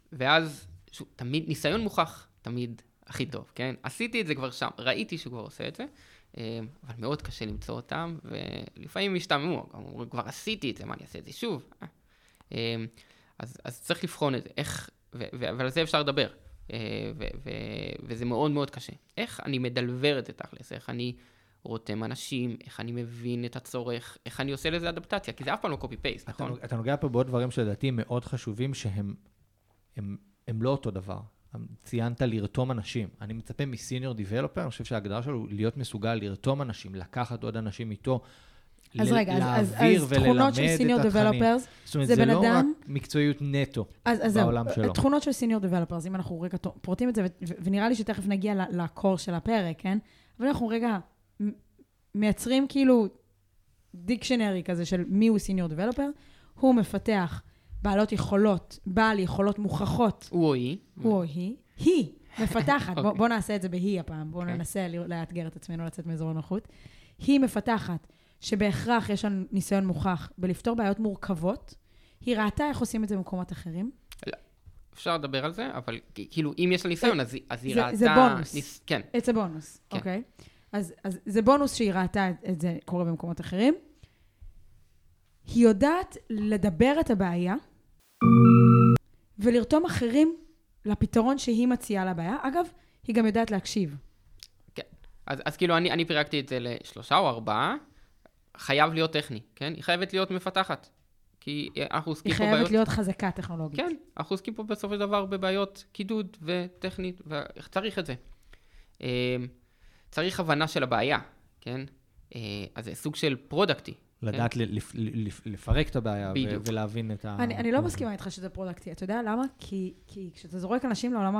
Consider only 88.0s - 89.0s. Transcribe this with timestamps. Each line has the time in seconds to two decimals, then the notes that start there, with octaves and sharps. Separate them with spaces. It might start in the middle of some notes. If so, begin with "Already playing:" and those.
88.21 B2 F#3 A#3 D6
88.45 E6
88.68 E6